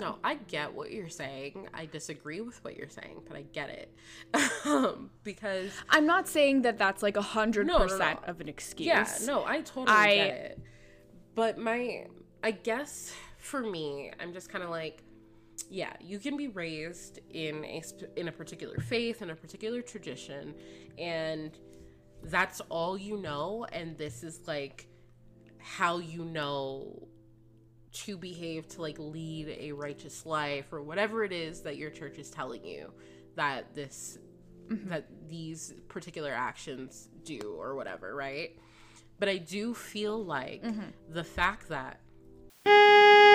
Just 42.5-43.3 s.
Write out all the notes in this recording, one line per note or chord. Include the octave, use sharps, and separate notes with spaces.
G#4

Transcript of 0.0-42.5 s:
No, I get what you're saying. I disagree with what you're saying, but I get it. um, because I'm not saying that that's like a hundred No, no, percent no. of an excuse. yeah, no, I totally I- get it. But my I guess for me, I'm just kind of like yeah, you can be raised in a in a particular faith in a particular tradition and that's all you know and this is like how you know to behave to like lead a righteous life or whatever it is that your church is telling you that this mm-hmm. that these particular actions do or whatever right? But i do feel like mm-hmm. the fact that